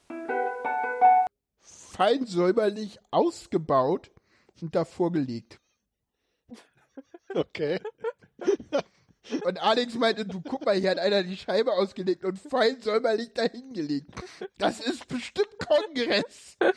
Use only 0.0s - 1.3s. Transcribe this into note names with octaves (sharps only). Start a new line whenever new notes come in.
E4
G4 B4 F#5
B4
F#5 A5
B4
F#5 A5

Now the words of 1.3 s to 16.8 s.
fein säuberlich ausgebaut und davor gelegt. Okay. Und Alex meinte, du guck mal, hier hat einer die Scheibe ausgelegt und fein säuberlich dahingelegt. Das ist bestimmt Kongress.